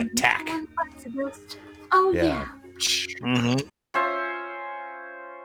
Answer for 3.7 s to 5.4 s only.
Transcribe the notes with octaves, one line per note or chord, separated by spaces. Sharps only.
C#4 F4 C5 E5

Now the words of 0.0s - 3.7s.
attack. Oh, Yeah. yeah. Mm-hmm.